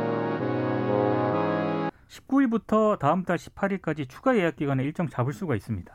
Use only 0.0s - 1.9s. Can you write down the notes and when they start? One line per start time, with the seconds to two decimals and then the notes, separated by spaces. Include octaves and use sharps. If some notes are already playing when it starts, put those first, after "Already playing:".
Already playing: A#2 D#3 G#3 C#4 F#4 A#4
0.39 G#2 B2 G#3 C#4 F#4
0.86 G#2
1.32 E3 G#3 C#4 G#4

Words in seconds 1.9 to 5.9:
19일부터 다음 달 18일까지 추가 예약 기간에 일정 잡을 수가 있습니다.